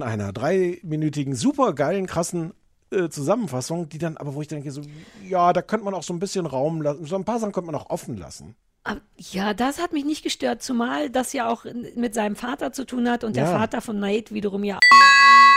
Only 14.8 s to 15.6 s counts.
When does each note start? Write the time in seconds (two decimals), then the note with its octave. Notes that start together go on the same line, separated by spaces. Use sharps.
14.82 B6
14.91 C#6
15.01 G#6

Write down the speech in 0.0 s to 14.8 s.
einer dreiminütigen, super geilen, krassen äh, Zusammenfassung, die dann aber, wo ich denke, so, ja, da könnte man auch so ein bisschen Raum lassen, so ein paar Sachen könnte man auch offen lassen. Ja, das hat mich nicht gestört, zumal das ja auch mit seinem Vater zu tun hat und der Ja. Vater von Nate wiederum ja